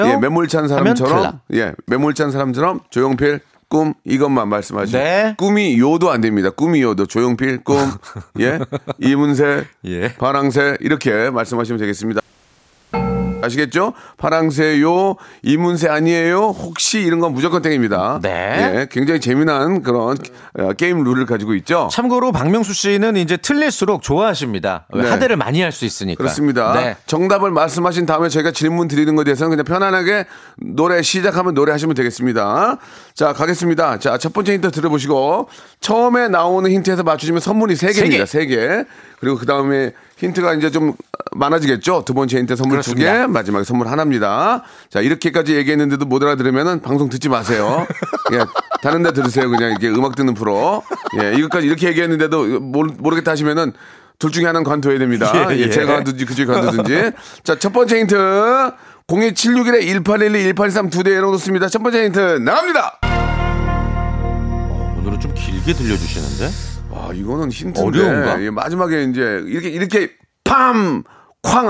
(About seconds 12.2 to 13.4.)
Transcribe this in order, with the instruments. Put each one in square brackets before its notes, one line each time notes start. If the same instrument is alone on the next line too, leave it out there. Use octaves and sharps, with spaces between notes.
[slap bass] C2 F#3 A3 [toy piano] A#4 G5 A5